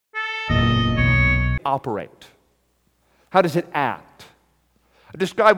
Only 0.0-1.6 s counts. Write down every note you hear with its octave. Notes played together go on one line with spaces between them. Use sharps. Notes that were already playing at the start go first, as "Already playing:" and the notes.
A4
F#1 E2 A#2 D#5
B1 C#5